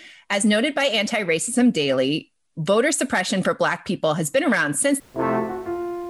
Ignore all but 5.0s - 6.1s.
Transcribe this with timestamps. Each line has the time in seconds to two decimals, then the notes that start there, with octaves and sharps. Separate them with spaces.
5.16 F2 C3 F3 A3 E4
5.33 F#4
5.49 F#4
5.66 F4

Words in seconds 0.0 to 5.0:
as noted by Anti Racism Daily, voter suppression for Black people has been around since